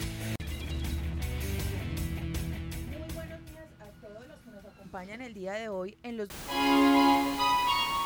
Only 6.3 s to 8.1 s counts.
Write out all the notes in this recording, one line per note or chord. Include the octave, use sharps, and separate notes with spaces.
C#4 F4 G#4 G#5 B5
G#5 B5
B5 D#6
A#5 C#6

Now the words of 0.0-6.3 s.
Muy buenos días a todos los que nos acompañan el día de hoy en Los